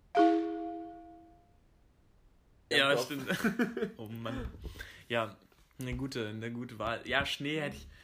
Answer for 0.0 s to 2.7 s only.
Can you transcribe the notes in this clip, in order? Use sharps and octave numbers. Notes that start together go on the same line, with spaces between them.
E4 G#4 F5